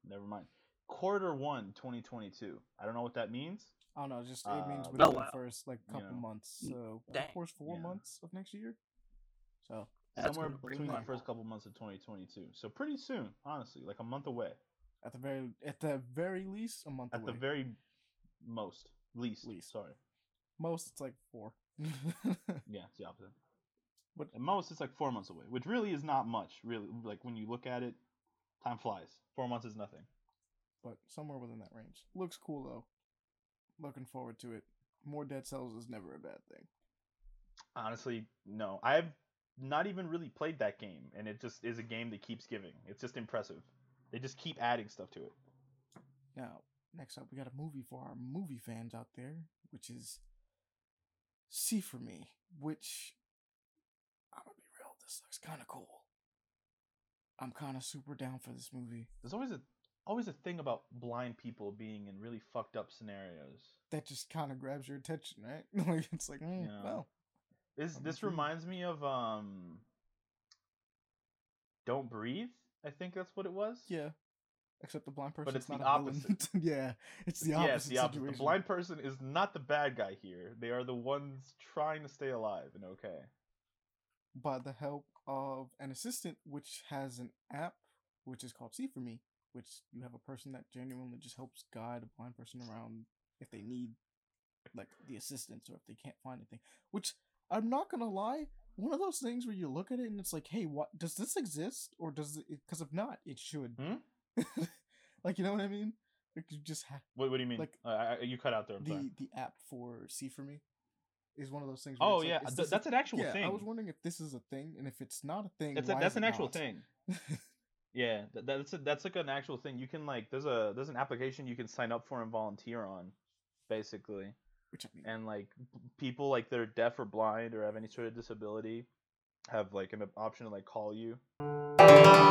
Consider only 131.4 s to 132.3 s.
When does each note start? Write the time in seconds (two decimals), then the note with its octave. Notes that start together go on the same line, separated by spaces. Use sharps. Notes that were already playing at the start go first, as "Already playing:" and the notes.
Already playing: D3
131.79 E3 G4 D5 G5
131.88 D3
131.96 E3
132.04 G3
132.14 B3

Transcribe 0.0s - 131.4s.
Never mind. Quarter one, 2022. I don't know what that means. I don't know. Just it means Uh, within Oh, the first like You couple know. months. So of course, four Yeah. months of next year. So That's Somewhere between the first couple months of 2022. So pretty soon, honestly, like a month away. at the very at the very least, a month At away. the very most, least. Least. Sorry. Most, it's like four. Yeah, it's the opposite. But- At most, it's like four months away, which really is not much. Really, like when you look at it, time flies. Four months is nothing. But somewhere within that range. Looks cool though. Looking forward to it. More Dead Cells is never a bad thing. Honestly, no. I've not even really played that game, and it just is a game that keeps giving. It's just impressive. They just keep adding stuff to it. Now, next up, we got a movie for our movie fans out there, which is See for Me, which I'm gonna be real, this looks kind of cool. I'm kind of super down for this movie. There's always a always a thing about blind people being in really fucked up scenarios. That just kind of grabs your attention, right? like it's like, mm, Yeah. well, This I'm this reminds me of um. Don't breathe. I think that's what it was. yeah. Except the blind person. But it's the not a villain. opposite. yeah, it's the opposite yes, the opposite. situation. The blind person is not the bad guy here. They are the ones trying to stay alive and okay. by the help of an assistant which has an app which is called See for Me, which you have a person that genuinely just helps guide a blind person around if they need like the assistance or if they can't find anything. Which I'm not gonna lie, one of those things where you look at it and it's like, hey, what does this exist or does it? Because if not, it should. Hmm? like you know what I mean? Like you just have What, what do you mean? Like, uh, I, you cut out there. I'm the sorry. the app for see for me is one of those things. Where Oh it's like, yeah, th- this a- that's an actual yeah. thing. I was wondering if this is a thing, and if it's not a thing, a, that's an actual not? thing. Yeah, th- that's a, that's like an actual thing. You can like there's a there's an application you can sign up for and volunteer on, basically. Which I mean, And like people like they're deaf or blind or have any sort of disability, have like an option to like call you.